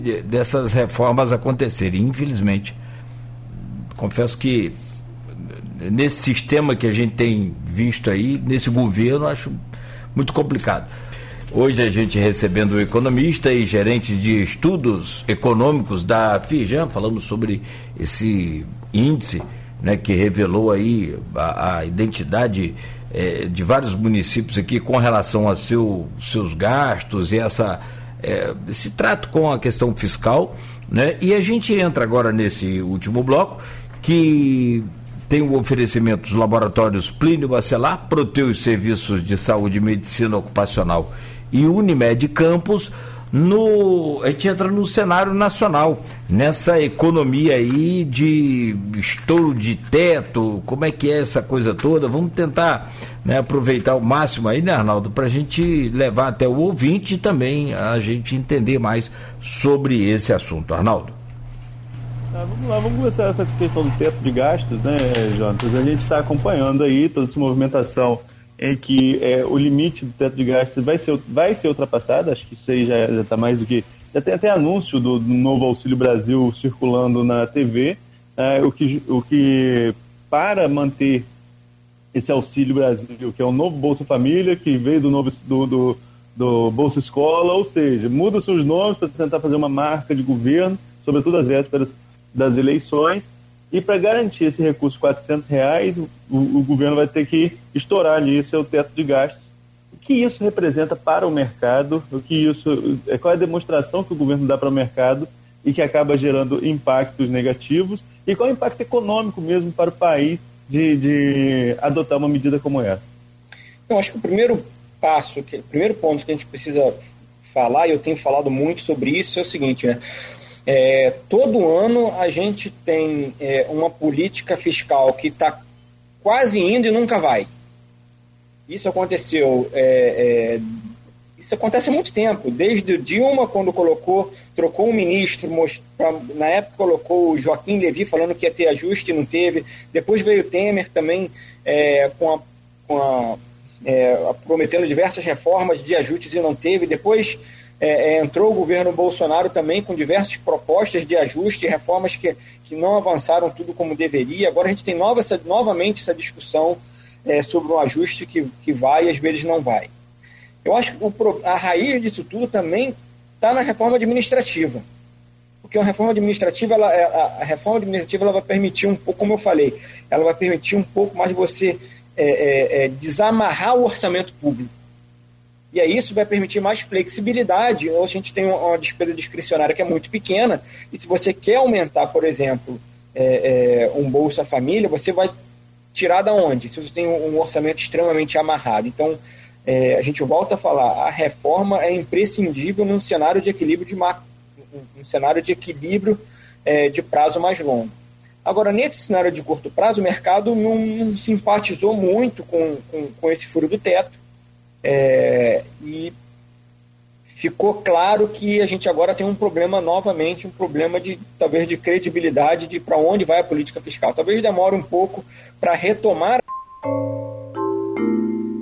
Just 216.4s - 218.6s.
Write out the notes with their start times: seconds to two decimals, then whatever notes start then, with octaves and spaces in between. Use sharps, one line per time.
216.48 C6
216.83 A2 C#4 C5 C#5 D#5 A5
217.55 E4 G4 A5 C6
217.97 A3 B3 D4 E4 F4 A#4